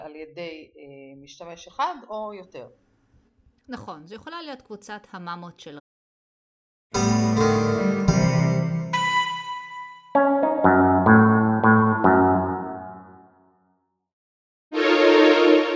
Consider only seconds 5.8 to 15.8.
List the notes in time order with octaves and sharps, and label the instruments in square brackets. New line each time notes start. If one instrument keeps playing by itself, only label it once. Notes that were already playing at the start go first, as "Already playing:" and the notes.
[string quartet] A2 [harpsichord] G3 B3
[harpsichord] D3 D#3
[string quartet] G3
[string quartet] C3 [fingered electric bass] E3 [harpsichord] G3
[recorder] B5
[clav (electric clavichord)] C#4
D#4
F#2
A2
A2
F#2
[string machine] D#4 F4 A4 A#4 C#5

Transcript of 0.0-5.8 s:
על ידי אה, משתמש אחד או יותר. נכון, זו יכולה להיות קבוצת הממות של